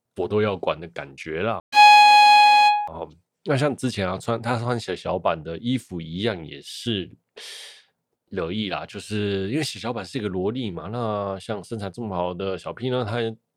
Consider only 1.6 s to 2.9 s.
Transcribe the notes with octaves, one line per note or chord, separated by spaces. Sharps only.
G#5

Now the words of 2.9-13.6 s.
哈。那像之前啊穿他穿血小板的衣服一样，也是惹意啦。就是因为血小板是一个萝莉嘛，那像身材这么好的小 P 呢，他